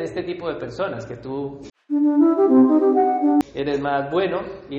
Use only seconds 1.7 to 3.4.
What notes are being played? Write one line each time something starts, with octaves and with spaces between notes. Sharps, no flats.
D4
D4
E4
G4
C4
D#4
G4
F#5
D4